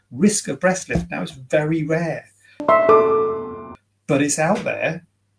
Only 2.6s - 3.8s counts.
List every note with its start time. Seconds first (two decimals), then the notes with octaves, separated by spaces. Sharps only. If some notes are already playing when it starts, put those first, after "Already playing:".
Already playing: D4
2.68 E5 C6
2.89 A4 D6